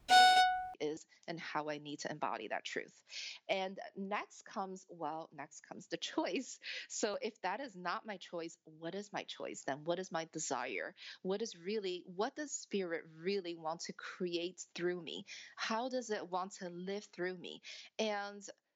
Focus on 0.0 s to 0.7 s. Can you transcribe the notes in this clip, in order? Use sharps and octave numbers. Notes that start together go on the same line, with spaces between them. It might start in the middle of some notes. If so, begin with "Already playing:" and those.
F#5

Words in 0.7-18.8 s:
is and how I need to embody that truth. And next comes, well, next comes the choice. So if that is not my choice, what is my choice then? What is my desire? What is really, what does spirit really want to create through me? How does it want to live through me? And